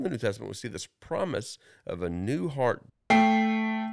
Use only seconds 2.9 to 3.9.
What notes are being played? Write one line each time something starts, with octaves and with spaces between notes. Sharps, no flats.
A3 G5 C7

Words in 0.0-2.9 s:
the New Testament, we see this promise of a new heart